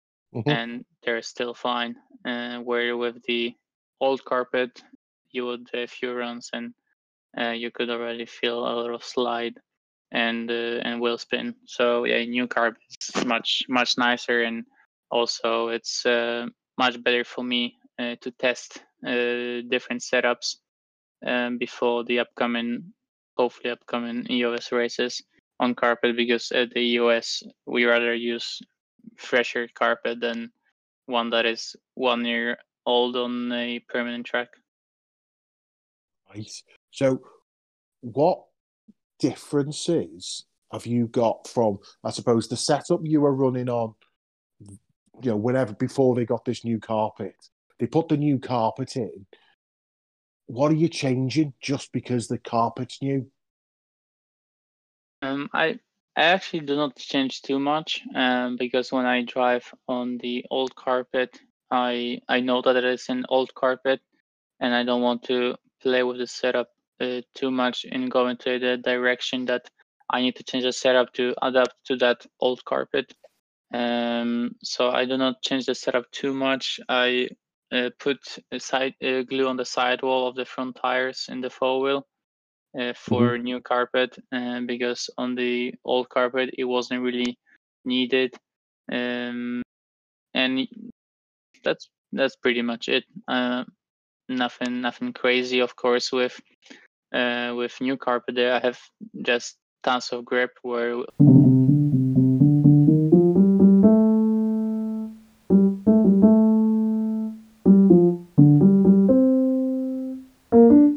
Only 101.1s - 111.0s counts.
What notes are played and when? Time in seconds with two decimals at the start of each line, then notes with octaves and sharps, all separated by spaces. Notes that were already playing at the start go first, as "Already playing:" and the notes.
101.19 D3
101.27 C3
101.35 D3
101.44 C3
101.68 D3
101.92 C3
102.15 C3
102.40 D3
102.64 D3
102.87 D#3
103.12 F3
103.35 G3
103.59 G3
103.83 A3
105.50 G3
105.87 A3
106.04 G3
106.22 A3
107.65 G3
107.90 F3
108.38 D3
108.61 G3
108.85 G3
109.09 C4
110.52 A#3
110.70 D4